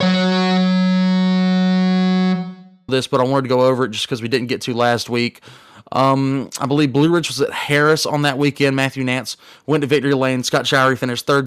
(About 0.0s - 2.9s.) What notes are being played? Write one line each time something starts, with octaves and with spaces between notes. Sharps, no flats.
F#3 C#5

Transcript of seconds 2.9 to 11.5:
this, but I wanted to go over it just because we didn't get to last week. Um, I believe Blue Ridge was at Harris on that weekend. Matthew Nance went to Victory Lane. Scott Showery finished third.